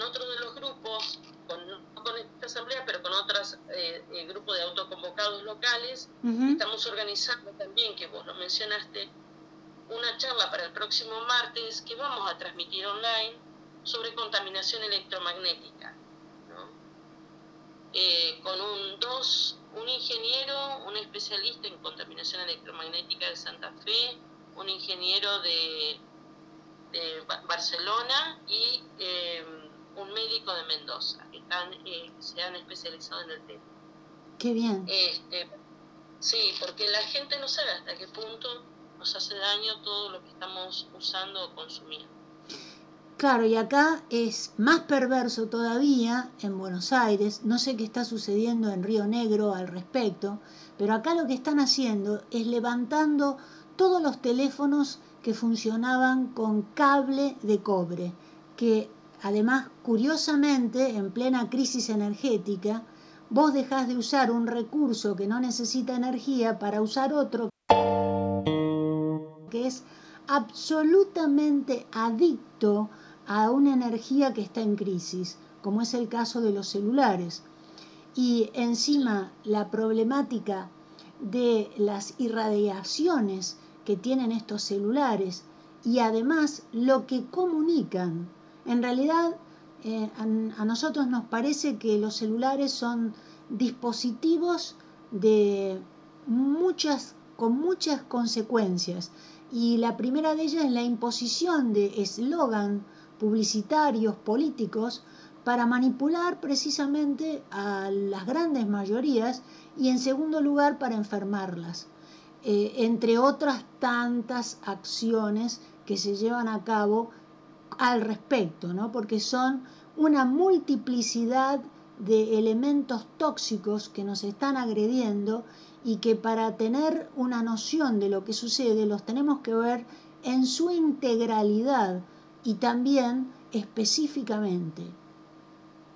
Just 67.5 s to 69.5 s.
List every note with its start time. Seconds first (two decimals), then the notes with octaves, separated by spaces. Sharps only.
67.70 G2 A#4 D5 F5 A5
68.47 D#3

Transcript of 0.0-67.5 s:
otro de los grupos, con, no con esta asamblea, pero con otros eh, eh, grupos de autoconvocados locales, estamos organizando también, que vos lo mencionaste, una charla para el próximo martes que vamos a transmitir online sobre contaminación electromagnética. ¿no? Eh, con un dos, un ingeniero, un especialista en contaminación electromagnética de Santa Fe, un ingeniero de de Barcelona y eh, un médico de Mendoza, que están, eh, se han especializado en el tema. Qué bien. Este, sí, porque la gente no sabe hasta qué punto nos hace daño todo lo que estamos usando o consumiendo. Claro, y acá es más perverso todavía en Buenos Aires, no sé qué está sucediendo en Río Negro al respecto, pero acá lo que están haciendo es levantando todos los teléfonos que funcionaban con cable de cobre, que además curiosamente en plena crisis energética, vos dejás de usar un recurso que no necesita energía para usar otro